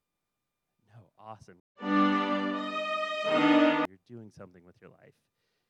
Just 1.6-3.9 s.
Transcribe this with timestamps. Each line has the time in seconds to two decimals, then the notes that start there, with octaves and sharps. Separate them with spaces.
1.80 G3 B3 D4 D5
2.54 D#5
3.29 D#3 B3 D4